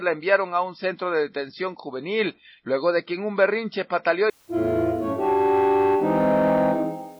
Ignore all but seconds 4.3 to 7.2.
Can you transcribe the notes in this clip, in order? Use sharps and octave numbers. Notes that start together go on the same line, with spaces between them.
E2 A2 E4 F4
F#2 A2 A3 C#5
D4 F#4 G4
E3 G#3 C4 D#4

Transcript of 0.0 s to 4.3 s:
la enviaron a un centro de detención juvenil, luego de que en un berrinche pataleó